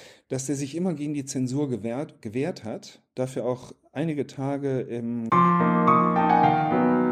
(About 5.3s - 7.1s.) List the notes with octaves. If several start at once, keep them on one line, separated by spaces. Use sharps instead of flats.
F3 C6 D6
A#3 D#4
F3 C#6 D#6
A#3 D#4 G5 A5
F#5 G#5
D#3 F5 G5
F#3 B3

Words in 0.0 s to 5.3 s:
dass der sich immer gegen die Zensur gewehrt, gewehrt hat, dafür auch einige Tage im